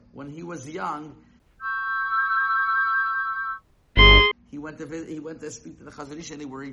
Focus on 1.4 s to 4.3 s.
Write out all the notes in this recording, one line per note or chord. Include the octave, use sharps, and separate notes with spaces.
C#6 E6 G6
G1 G#4 C6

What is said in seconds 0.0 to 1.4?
When he was young,